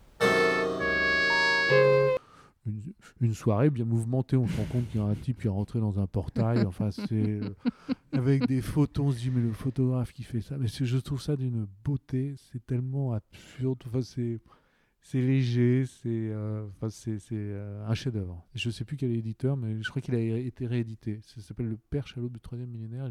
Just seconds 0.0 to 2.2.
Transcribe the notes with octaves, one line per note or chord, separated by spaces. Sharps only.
F#2 C3 D#3 A4
C#2 C#5
A#5
C#3 G#4 C5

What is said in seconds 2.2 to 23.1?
Une, une soirée bien mouvementée. On se rend compte qu'il y a un type qui est rentré dans un portail. Enfin, c'est. euh, avec des photos. On se dit, mais le photographe qui fait ça. Mais je trouve ça d'une beauté. C'est tellement absurde. Enfin, c'est. C'est léger, c'est euh, enfin, c'est euh, un chef-d'œuvre. Je ne sais plus quel est l'éditeur, mais je crois qu'il a été réédité. Ça s'appelle Le à l'aube du troisième millénaire.